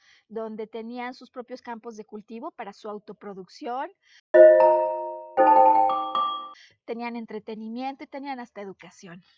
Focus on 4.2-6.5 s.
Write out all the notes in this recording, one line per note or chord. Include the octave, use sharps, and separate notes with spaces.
F4 C5 D#5
A#5
D#4 A4 C5 G5
A5
G5
A5
G5
D6
D6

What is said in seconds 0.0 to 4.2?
donde tenían sus propios campos de cultivo para su autoproducción,